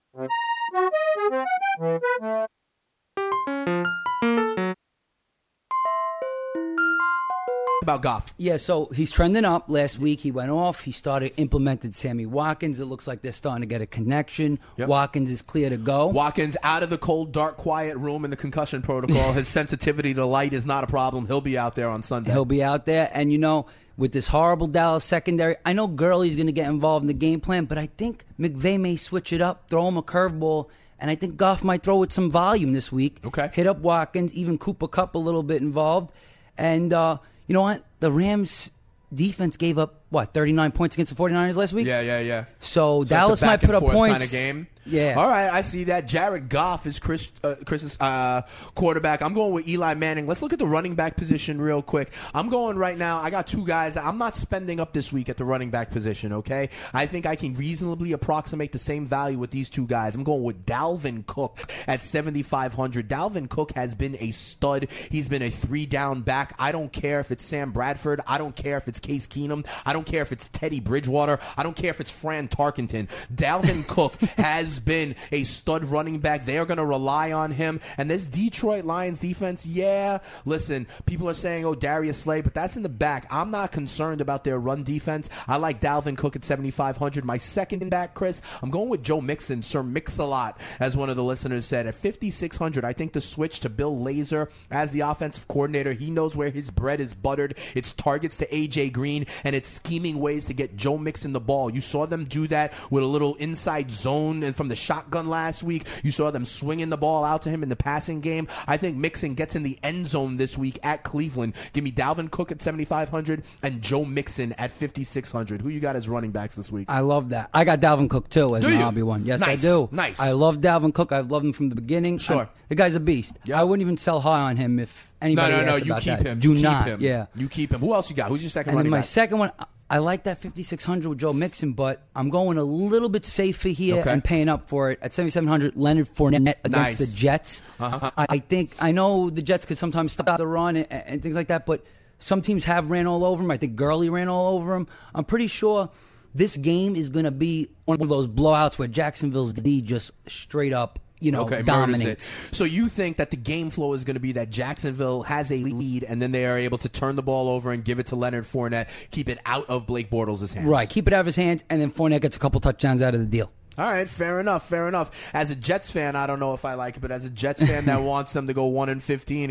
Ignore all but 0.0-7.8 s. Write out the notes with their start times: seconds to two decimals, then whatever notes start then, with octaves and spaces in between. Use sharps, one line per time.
0.16 C3
0.29 A#5
0.74 F#4
0.93 D#5
1.17 G#4
1.30 C4
1.45 F#5
1.61 G5
1.79 E3
2.03 B4
2.21 A3
3.17 G4
3.32 C6
3.47 C#4
3.67 F3
3.85 F6
4.06 B5
4.22 A#3
4.37 A4
4.57 F#3
5.71 C6
5.85 E5
6.22 C5
6.55 E4
6.78 F6
7.00 C6
7.30 F#5
7.48 B4
7.67 C6